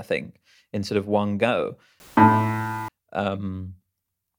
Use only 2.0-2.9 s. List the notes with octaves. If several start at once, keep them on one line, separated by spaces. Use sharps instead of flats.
A2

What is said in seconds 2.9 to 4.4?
Um,